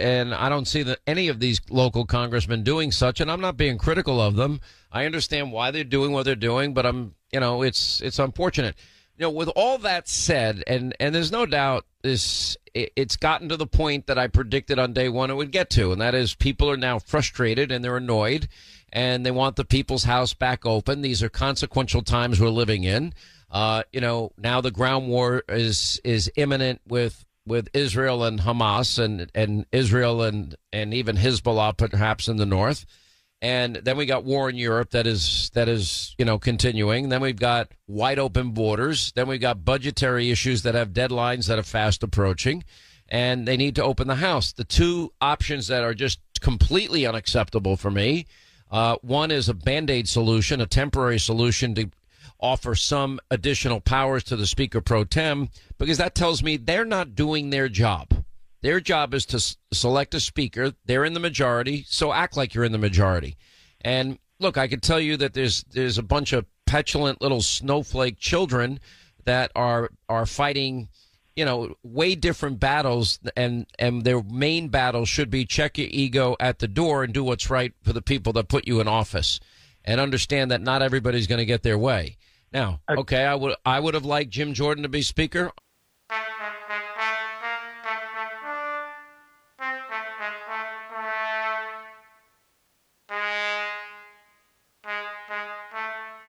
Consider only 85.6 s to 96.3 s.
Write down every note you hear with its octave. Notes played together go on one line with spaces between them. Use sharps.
A3
G#3
G#3
A3
A#3
A3
A3
D4
C4
A3
G#3
A3
A3
G#3
G#3
G#3
A3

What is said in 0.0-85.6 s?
And I don't see that any of these local congressmen doing such. And I'm not being critical of them. I understand why they're doing what they're doing, but I'm, you know, it's, it's unfortunate. You know, with all that said, and and there's no doubt this it, it's gotten to the point that I predicted on day one it would get to, and that is people are now frustrated and they're annoyed, and they want the people's house back open. These are consequential times we're living in. Uh, you know, now the ground war is is imminent with with Israel and Hamas, and and Israel and and even Hezbollah, perhaps in the north and then we got war in Europe that is that is you know continuing. Then we've got wide open borders. Then we've got budgetary issues that have deadlines that are fast approaching, and they need to open the house. The two options that are just completely unacceptable for me. Uh, one is a band aid solution, a temporary solution to offer some additional powers to the Speaker pro tem, because that tells me they're not doing their job. Their job is to s- select a speaker. They're in the majority, so act like you're in the majority. And look, I can tell you that there's there's a bunch of petulant little snowflake children that are are fighting, you know, way different battles, and and their main battle should be check your ego at the door and do what's right for the people that put you in office, and understand that not everybody's going to get their way. Now, okay, I would I would have liked Jim Jordan to be speaker.